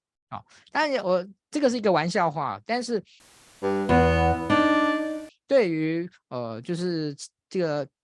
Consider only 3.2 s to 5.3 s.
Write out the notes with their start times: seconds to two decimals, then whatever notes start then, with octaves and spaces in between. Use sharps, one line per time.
3.62 G2
3.89 E2 B3
4.50 D4 D#4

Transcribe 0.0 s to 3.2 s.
好，当然我这个是一个玩笑话，但是